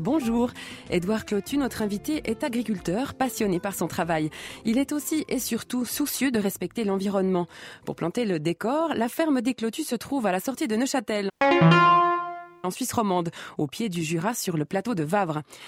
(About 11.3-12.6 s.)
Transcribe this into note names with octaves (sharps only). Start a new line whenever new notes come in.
C#4
F4
E3
F4